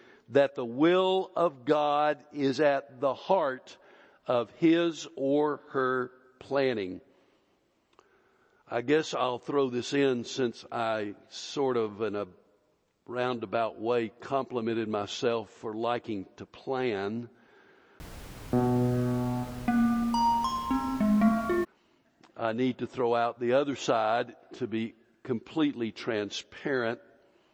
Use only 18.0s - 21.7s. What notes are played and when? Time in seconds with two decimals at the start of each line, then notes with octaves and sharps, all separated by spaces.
18.53 B2
19.68 A#3
20.14 A#5
20.44 C6
20.71 C4
21.00 G#3
21.21 A3
21.49 F4